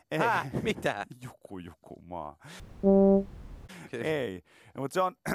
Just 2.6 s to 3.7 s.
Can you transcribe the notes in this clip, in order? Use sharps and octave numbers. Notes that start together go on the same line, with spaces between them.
G3